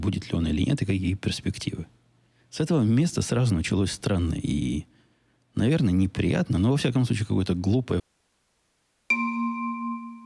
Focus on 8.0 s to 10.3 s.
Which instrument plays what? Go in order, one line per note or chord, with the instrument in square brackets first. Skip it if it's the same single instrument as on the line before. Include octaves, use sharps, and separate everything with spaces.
[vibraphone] A#3 C6 [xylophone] D7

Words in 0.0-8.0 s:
будет ли он или нет, и какие перспективы. С этого места сразу началось странно и, наверное, неприятно, но, во всяком случае, какое-то глупое